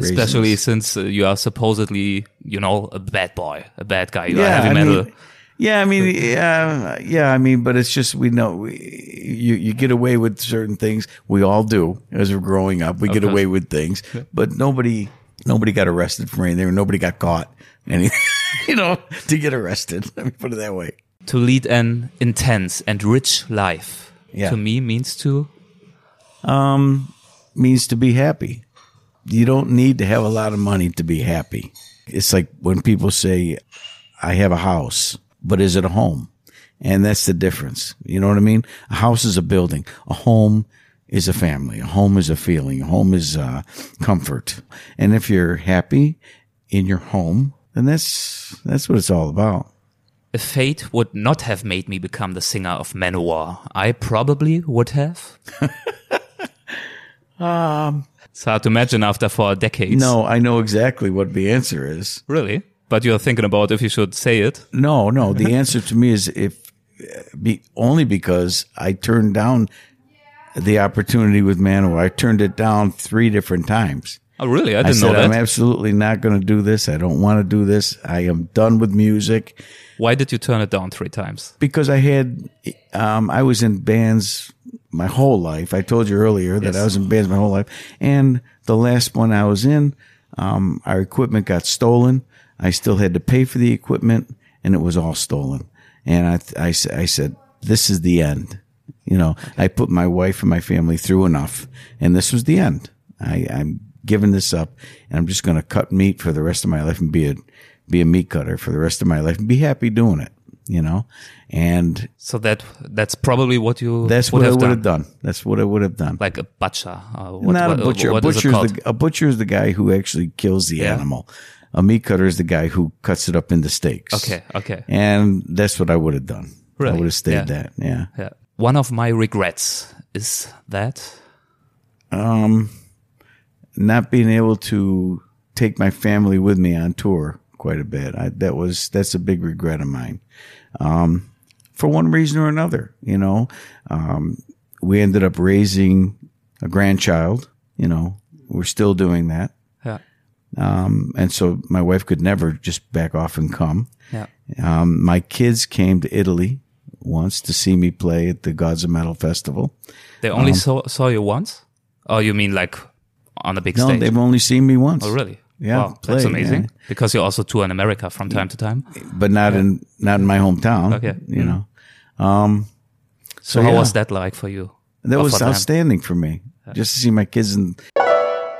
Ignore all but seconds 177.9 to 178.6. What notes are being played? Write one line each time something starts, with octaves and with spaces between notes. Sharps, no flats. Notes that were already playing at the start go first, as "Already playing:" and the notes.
B4 C#5 D5 E5 F#5